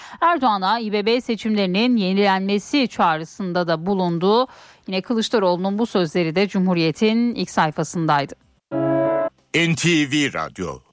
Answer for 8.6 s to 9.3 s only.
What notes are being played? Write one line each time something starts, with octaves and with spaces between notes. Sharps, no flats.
C#3 C#4 E4
D3 D4